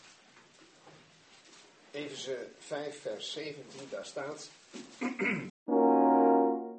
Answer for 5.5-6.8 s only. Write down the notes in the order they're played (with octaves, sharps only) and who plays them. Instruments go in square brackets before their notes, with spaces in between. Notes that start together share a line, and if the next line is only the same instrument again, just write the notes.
[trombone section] A#3 C#4 D#4 F4 F#4 A#4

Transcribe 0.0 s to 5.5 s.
Efeze 5, vers 17, daar staat.